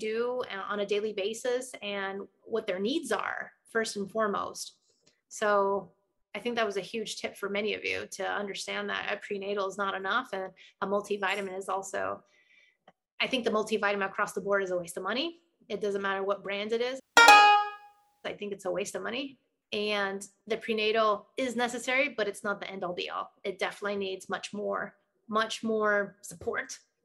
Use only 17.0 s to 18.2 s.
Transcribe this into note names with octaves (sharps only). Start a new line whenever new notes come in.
A#4
G#4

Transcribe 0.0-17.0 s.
do uh, on a daily basis and what their needs are first and foremost. So I think that was a huge tip for many of you to understand that a prenatal is not enough and a multivitamin is also I think the multivitamin across the board is a waste of money. It doesn't matter what brand it is.